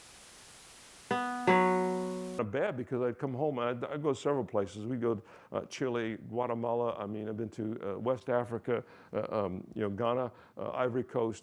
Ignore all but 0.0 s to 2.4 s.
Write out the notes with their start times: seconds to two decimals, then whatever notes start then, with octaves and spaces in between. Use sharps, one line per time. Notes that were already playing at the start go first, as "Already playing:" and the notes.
1.11 B3
1.47 F#3 B4 C#5